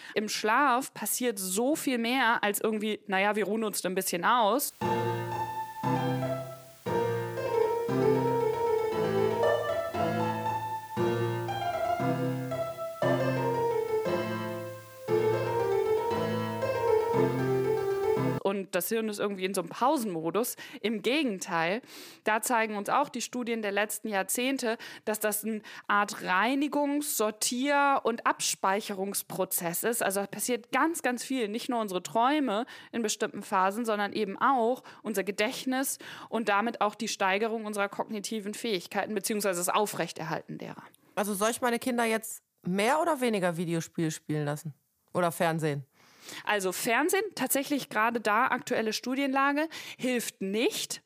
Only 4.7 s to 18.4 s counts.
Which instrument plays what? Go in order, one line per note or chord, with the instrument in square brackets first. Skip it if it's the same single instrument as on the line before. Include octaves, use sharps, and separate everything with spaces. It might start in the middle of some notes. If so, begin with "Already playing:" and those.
[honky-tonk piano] A#2 F3 A5
A5
C3 E3 A5
G5
E5
A#2 F3 A#4
C5
A#4
A4
A#4
C3 E3 G4
A4
A#4
A#4
A4
A#4
A4
A4
A2 E3 A4
G4
A4
A#4
D5
E5
A2 E3 F5
A5
A5
A#2 F3
G5
F5
E5
F5
C3 E3
E5
C3 F3 D5
C5
A#4
A#4
A4
A4
A2 F3 C5
A#2 F3 A4
A4
C5
A#4
G4
A4
A4
A#4
A2 E3
C5
A#4
A4
A#4
C3 F3 A4
G4
A4
G4
G4
A4
C3 E3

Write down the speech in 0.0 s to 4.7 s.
Im Schlaf passiert so viel mehr als irgendwie, naja, wir ruhen uns ein bisschen aus